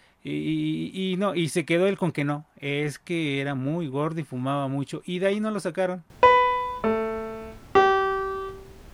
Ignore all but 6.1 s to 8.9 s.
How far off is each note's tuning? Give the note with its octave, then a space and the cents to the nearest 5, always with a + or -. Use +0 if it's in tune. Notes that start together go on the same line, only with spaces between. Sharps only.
B4 +10
A3 +15
G4 -25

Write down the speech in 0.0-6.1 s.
Y, y- y no, y se quedó él con que no, es que era muy gordo y fumaba mucho. Y de ahí no lo sacaron.